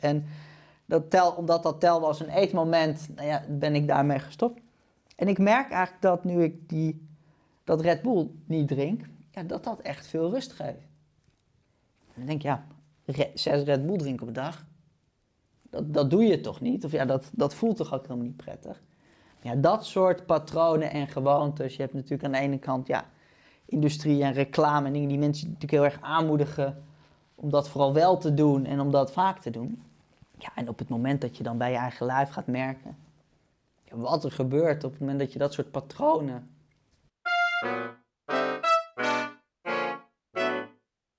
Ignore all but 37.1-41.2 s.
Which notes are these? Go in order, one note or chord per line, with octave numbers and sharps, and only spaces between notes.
F5
A#2 F#3 B3
D3 G3 C4 D#4 E5
E5
B2 G#3 B3 D4
D3 F3 A#3 C#4
A2 F#3 B3 D4 E5